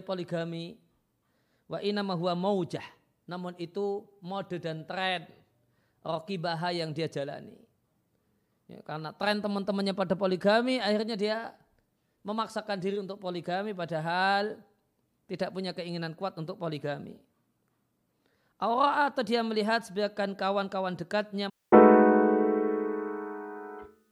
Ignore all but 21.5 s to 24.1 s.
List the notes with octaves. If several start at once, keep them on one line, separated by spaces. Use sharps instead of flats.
G#3 A3 D#4 F#4 A4 B4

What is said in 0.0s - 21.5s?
poligami. Wa inama huwa maujah. Namun itu mode dan tren rokibah yang dia jalani. Ya, karena tren teman-temannya pada poligami, akhirnya dia memaksakan diri untuk poligami padahal tidak punya keinginan kuat untuk poligami. Aura atau dia melihat sebagian kawan-kawan dekatnya